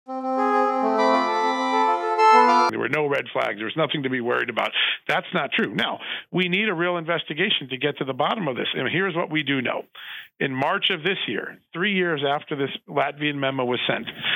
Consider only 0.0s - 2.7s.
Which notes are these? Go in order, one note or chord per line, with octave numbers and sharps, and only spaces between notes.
C4
C4
G#4
C4
C4
A3
C4 B5 D6
F4
A4
C4
C4
A4
F4
A4
A4 C6 E6
B3
F4 D6 F6